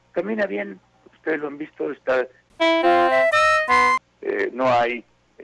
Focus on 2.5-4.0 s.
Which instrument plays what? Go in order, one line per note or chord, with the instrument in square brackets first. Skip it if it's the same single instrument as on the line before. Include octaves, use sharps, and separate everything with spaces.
[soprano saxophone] E4
[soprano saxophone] C4 [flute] F4
[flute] E5
[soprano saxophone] D#5 [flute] E6
[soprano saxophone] B3 [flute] C6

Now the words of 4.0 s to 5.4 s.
eh, no hay